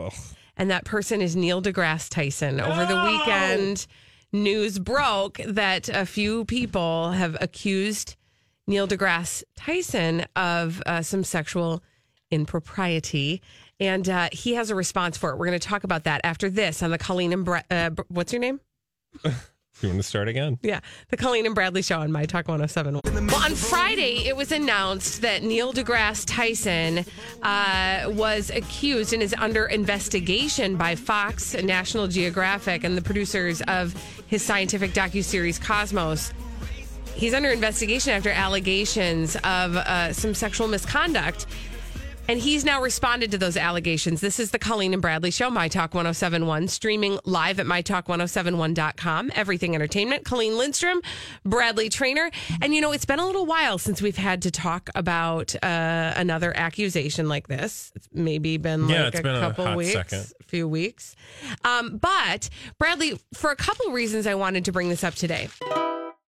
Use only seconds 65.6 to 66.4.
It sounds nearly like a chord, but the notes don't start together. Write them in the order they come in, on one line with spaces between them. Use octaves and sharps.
B4 G4 D#5 E4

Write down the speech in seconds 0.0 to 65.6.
Ugh. And that person is Neil deGrasse Tyson. Over the weekend, news broke that a few people have accused Neil deGrasse Tyson of uh, some sexual impropriety. And uh, he has a response for it. We're going to talk about that after this on the Colleen and Bra- uh, what's your name? You want to start again? Yeah, the Colleen and Bradley show on My Talk 107. Well, on Friday, it was announced that Neil deGrasse Tyson uh, was accused and is under investigation by Fox, National Geographic, and the producers of his scientific docuseries Cosmos. He's under investigation after allegations of uh, some sexual misconduct. And he's now responded to those allegations. This is the Colleen and Bradley Show, My Talk 1071, streaming live at MyTalk1071.com. Everything Entertainment. Colleen Lindstrom, Bradley Traynor. And you know, it's been a little while since we've had to talk about uh, another accusation like this. It's maybe been like Yeah, it's a been a couple hot weeks, second. a few weeks. Um, but Bradley, for a couple reasons, I wanted to bring this up today.